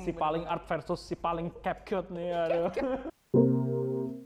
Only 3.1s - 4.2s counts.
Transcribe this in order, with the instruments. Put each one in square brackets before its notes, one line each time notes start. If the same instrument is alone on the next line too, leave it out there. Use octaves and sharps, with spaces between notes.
[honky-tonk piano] C3 A#3 C4 A#4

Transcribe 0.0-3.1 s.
Si paling art versus si paling CapCut nih aduh